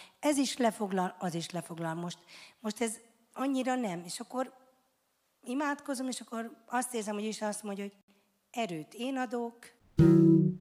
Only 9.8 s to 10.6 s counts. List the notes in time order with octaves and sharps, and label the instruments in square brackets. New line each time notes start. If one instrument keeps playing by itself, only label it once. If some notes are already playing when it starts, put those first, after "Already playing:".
[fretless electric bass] D#3 F#3 [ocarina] E4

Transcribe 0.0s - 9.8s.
ez is lefoglal, az is lefoglal. Most, most ez annyira nem. És akkor imádkozom, és akkor azt érzem, hogy is azt mondja, hogy erőt én adok,